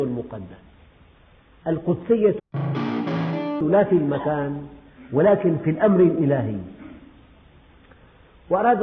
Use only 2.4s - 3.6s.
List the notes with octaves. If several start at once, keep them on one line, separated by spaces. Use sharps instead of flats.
C#3 E3
A#3 D4 F4 G#4
E3 C#4 E4 G#4 C#5
D4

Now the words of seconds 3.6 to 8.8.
لا في المكان ولكن في الأمر الإلهي. وأراد